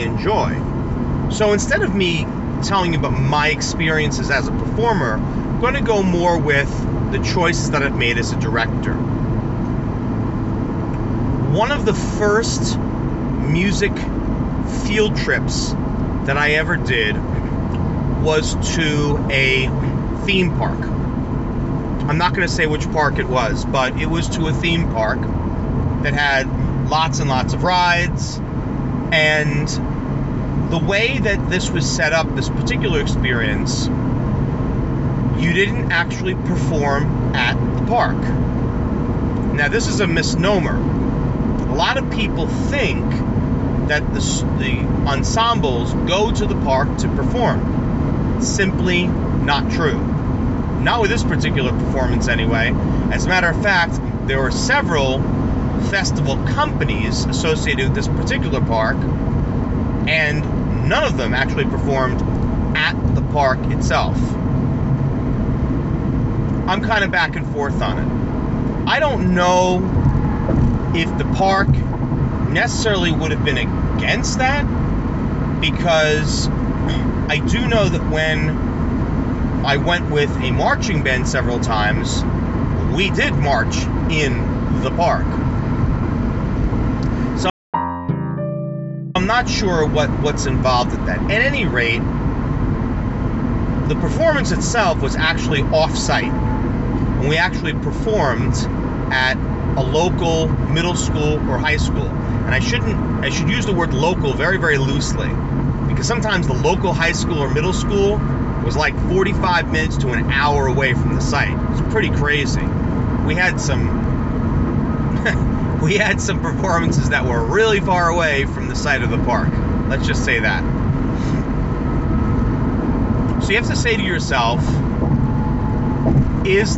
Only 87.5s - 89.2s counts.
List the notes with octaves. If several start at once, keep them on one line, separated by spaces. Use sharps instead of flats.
F2 A#5 B5
C#3 E3 G3
D5